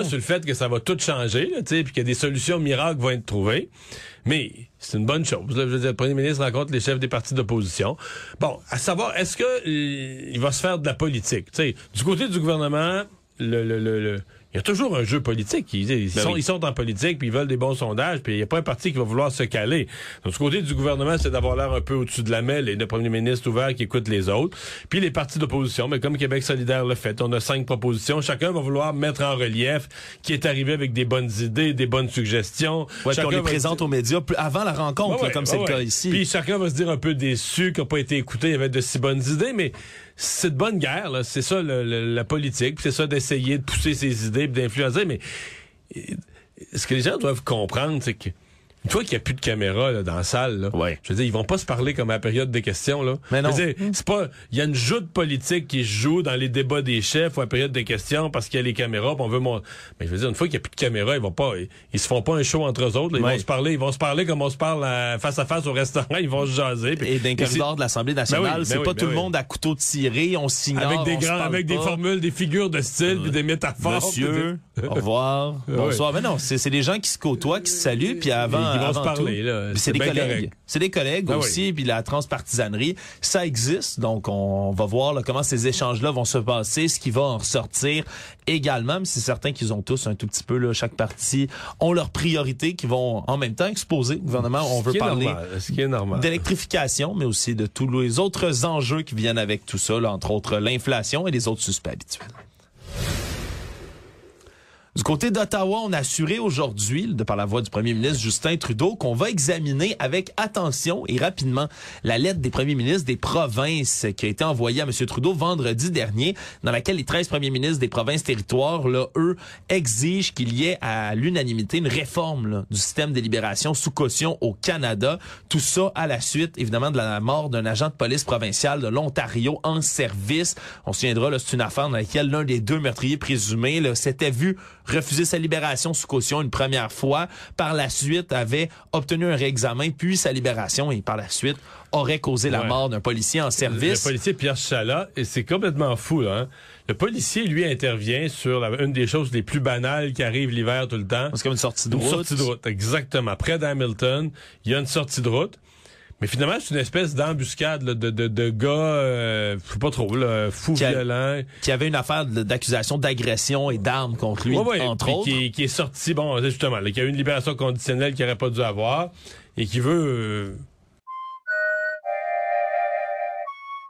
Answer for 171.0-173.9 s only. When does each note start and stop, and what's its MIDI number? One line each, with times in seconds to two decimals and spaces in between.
171.07 171.34 84
171.47 171.93 75
171.47 171.93 90
172.04 173.41 74
172.04 173.41 75
172.04 173.41 77
172.04 173.41 79
173.45 173.81 85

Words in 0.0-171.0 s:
pas sur le fait que ça va tout changer, puis qu'il y a des solutions miracles vont être trouvées. Mais c'est une bonne chose. Là, je veux dire, le premier ministre rencontre les chefs des partis d'opposition. Bon, à savoir, est-ce que euh, il va se faire de la politique? Du côté du gouvernement, le, le, le, le- il y a toujours un jeu politique. Ils, ils Ben sont, oui. ils sont en politique, puis ils veulent des bons sondages, puis il n'y a pas un parti qui va vouloir se caler. Donc, du côté du gouvernement, c'est d'avoir l'air un peu au-dessus de la mêle et le premier ministre ouvert qui écoute les autres. Puis les partis d'opposition, mais comme Québec solidaire le fait, on a cinq propositions. Chacun va vouloir mettre en relief qui est arrivé avec des bonnes idées, des bonnes suggestions. Ouais, Chacun on les présente dire- aux médias avant la rencontre, Ouais, là, ouais, comme c'est le cas ici. Puis chacun va se dire un peu déçu, qui n'a pas été écouté, il y avait de si bonnes idées, mais c'est de bonne guerre, c'est ça le- le- la politique, c'est ça d'essayer de pousser ses idées, d'influencer, mais euh, ce que les gens doivent comprendre, c'est que une fois qu'il n'y a plus de caméra là, dans la salle, là, Ouais. je veux dire, ils vont pas se parler comme à la période des questions. Là. Mais non. C'est pas. Il y a une joute politique qui se joue dans les débats des chefs ou à la période des questions parce qu'il y a les caméras, puis on veut mon... Mais je veux dire, une fois qu'il n'y a plus de caméra, ils vont pas. Ils, ils se font pas un show entre eux autres. là. Ils Ouais. vont se parler, ils vont se parler comme on se parle face à face au restaurant, ils vont se jaser. Et d'un corridor de l'Assemblée nationale, Ben oui, ben c'est oui, pas ben tout le monde à couteau tiré, on s'ignore, avec des grands, avec des formules, des figures de style, puis des métaphores. Monsieur, au revoir, bonsoir. Mais non, c'est c'est des gens qui se côtoient, qui se saluent, puis avant, Ils vont se parler, C'est des collègues. C'est des collègues aussi, puis la transpartisanerie, ça existe. Donc, on va voir là, comment ces échanges-là vont se passer, ce qui va en ressortir également. Mais c'est certain qu'ils ont tous un tout petit peu, là, chaque parti ont leurs priorités qui vont en même temps exposer. Le gouvernement, on veut parler d'électrification, mais aussi de tous les autres enjeux qui viennent avec tout ça, là, entre autres l'inflation et les autres suspects habituels. Du côté d'Ottawa, on a assuré aujourd'hui, de par la voix du premier ministre Justin Trudeau, qu'on va examiner avec attention et rapidement la lettre des premiers ministres des provinces qui a été envoyée à M. Trudeau vendredi dernier, dans laquelle les 13 premiers ministres des provinces territoires, là, eux, exigent qu'il y ait à l'unanimité une réforme du système des libérations sous caution au Canada. Tout ça à la suite, évidemment, de la mort d'un agent de police provincial de l'Ontario en service. On se souviendra, c'est une affaire dans laquelle l'un des deux meurtriers présumés s'était vu refuser sa libération sous caution une première fois. Par la suite, avait obtenu un réexamen, puis sa libération, et par la suite, aurait causé la Ouais. mort d'un policier en Le service. policier Pierre Chalat, et c'est complètement fou, là. hein. Le policier, lui, intervient sur la- une des choses les plus banales qui arrivent l'hiver tout le temps. C'est comme une sortie de Une route. sortie de route, exactement. Près d'Hamilton, il y a une sortie de route. Mais finalement, c'est une espèce d'embuscade de, de, de gars, euh, je sais pas trop, là, Qui a- violents. Qui avait une affaire d'accusation d'agression et d'armes contre lui, Ouais, ouais, entre puis autres. Qui, qui est sorti, bon, justement, là, qui a eu une libération conditionnelle qu'il n'aurait pas dû avoir et qui veut euh,